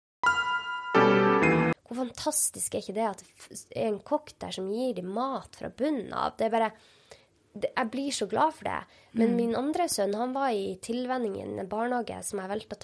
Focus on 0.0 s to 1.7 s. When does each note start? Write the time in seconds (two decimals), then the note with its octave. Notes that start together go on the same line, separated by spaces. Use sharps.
0.23 B5 F6
0.95 B2 G3 C#4 G4 A4
1.41 D#2 E3 C7 D#7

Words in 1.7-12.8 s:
Hvor fantastisk er ikke det at det er en kokk der som gir dem mat fra bunnen av? Det er bare jeg blir så glad for det. Men min andre sønn han var i tilvenning i en barnehage som jeg valgte å